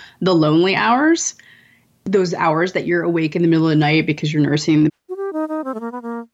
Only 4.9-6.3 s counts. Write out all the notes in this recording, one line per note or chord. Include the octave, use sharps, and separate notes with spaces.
F#4
G4
D#4
D#4
C4
A3
A#3
B3
A#3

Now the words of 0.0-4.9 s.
the lonely hours. Those hours that you're awake in the middle of the night because you're nursing the